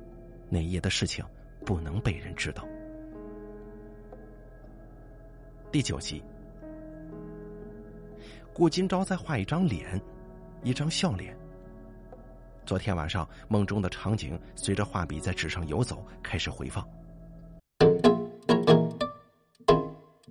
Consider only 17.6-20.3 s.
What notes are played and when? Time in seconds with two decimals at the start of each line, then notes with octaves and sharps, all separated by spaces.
17.81 F2 G#2 D3 D#3 F#3
18.04 A#1 F4 G#4 E5
18.49 A#1 E4 A#4 C#5 A#5
18.68 A#2 D#3 E3 F#4 G#4 A#4
19.01 D5
19.69 D#3 C4 C#4 E4 F4 G#4